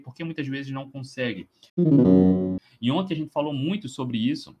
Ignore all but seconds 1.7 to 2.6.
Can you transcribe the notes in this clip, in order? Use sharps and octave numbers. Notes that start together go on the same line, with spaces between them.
F3
D#3
C#3
B2
F#2